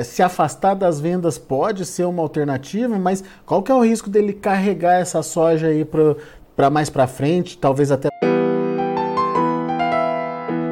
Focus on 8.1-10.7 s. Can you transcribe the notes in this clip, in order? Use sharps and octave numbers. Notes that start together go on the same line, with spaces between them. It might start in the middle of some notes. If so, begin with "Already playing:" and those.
Already playing: F5
E3 G3 B3
G5
A5
C6
E3 B3 B5
G5
F5
E5
E3 B3